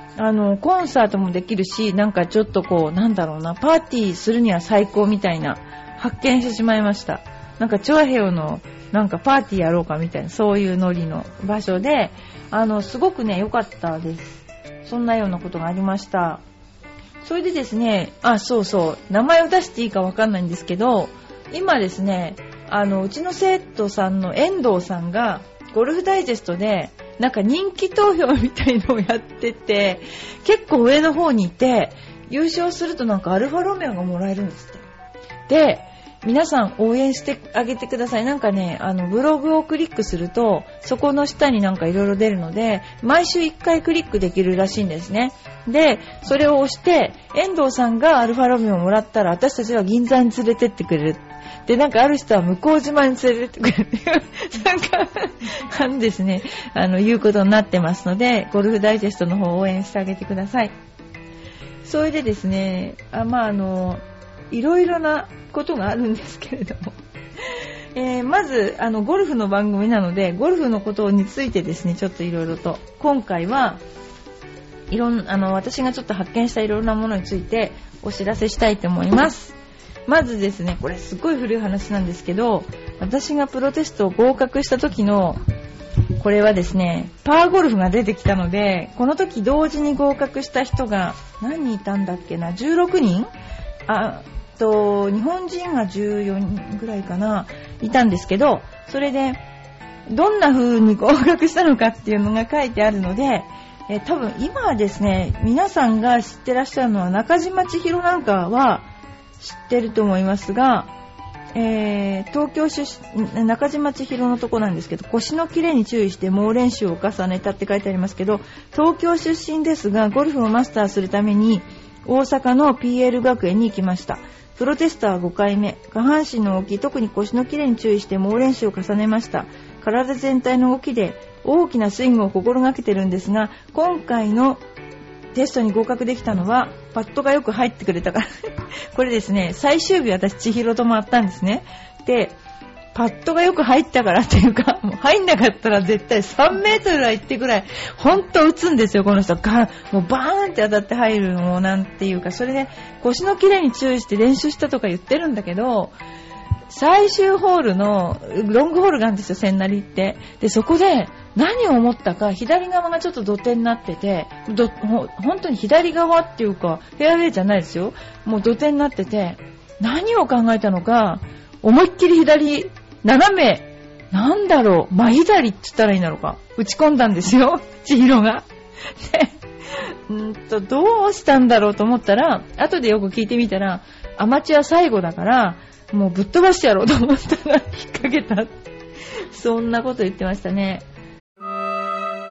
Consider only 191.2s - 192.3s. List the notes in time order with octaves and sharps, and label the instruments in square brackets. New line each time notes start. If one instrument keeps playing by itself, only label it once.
[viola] G3 E5 [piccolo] D#6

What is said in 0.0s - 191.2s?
あの、コンサートもできるし、なんかちょっとこう、なんだろうな、パーティーするには最高みたいな、発見してしまいました。なんか、チョアヘオの、なんかパーティーやろうかみたいな、そういうノリの場所で、あの、すごくね、良かったです。そんなようなことがありました。それでですね、あ、そうそう、名前を出していいかわかんないんですけど、今ですね、あの、うちの生徒さんの遠藤さんが、ゴルフダイジェストで、なんか人気投票みたいのをやってて、結構上の方にいて、優勝するとなんかアルファロメオがもらえるんですって。で、皆さん応援してあげてください。なんかね、あの、ブログをクリックすると、そこの下になんかいろいろ出るので、毎週1回クリックできるらしいんですね。で、それを押して、遠藤さんがアルファロメオをもらったら、私たちは銀座に連れてってくれる。で、なんかある人は向島に連れてってくれる、なんか、あのですね、あの、いうことになってますので、ゴルフダイジェストの方を応援してあげてください。それでですね、あまあ、あの、いろいろなことがあるんですけれども。えー、まず、あの、ゴルフの番組なので、ゴルフのことについてですね、ちょっといろいろと、今回は、いろん、あの、私がちょっと発見したいろんなものについてお知らせしたいと思います。まずですね、これすごい古い話なんですけど、私がプロテストを合格した時の、これはですね、パーゴルフが出てきたので、この時同時に合格した人が何人いたんだっけな、16人？あ と、日本人が14人ぐらいかな、いたんですけど、それで、どんな風に合格したのかっていうのが書いてあるので、え多分今はですね、皆さんが知ってらっしゃるのは中島千尋なんかは知ってると思いますが、えー、東京出身、中島千尋のとこなんですけど、腰のキレに注意して猛練習を重ねたって書いてありますけど、東京出身ですが、ゴルフをマスターするために、大阪の PL 学園に行きました。プロテスター5回目。下半身の動き、特に腰のキレに注意して猛練習を重ねました。体全体の動きで大きなスイングを心がけてるんですが、今回のテストに合格できたのは、パッドがよく入ってくれたからこれですね、最終日私、千尋と回ったんですね。で、パッドがよく入ったからっていうか、 もう入んなかったら絶対3メートルは行ってぐらい、ほんと打つんですよ、この人。がもうバーンって当たって入るのもなんていうか、それで腰のキレに注意して練習したとか言ってるんだけど、最終ホールの、ロングホールがあるんですよ、千成って。で、そこで、何を思ったか、左側がちょっと土手になってて、どほ本当に左側っていうか、フェアウェイじゃないですよ。もう土手になってて、何を考えたのか、思いっきり左、斜め、なんだろう、真左って言ったらいいんだろうか。打ち込んだんですよ、 千尋が。で、んと、どうしたんだろうと思ったら、後でよく聞いてみたら、アマチュア最後だから、もうぶっ飛ばしてやろうと思ったら 引っ掛けた。そんなこと言ってましたね。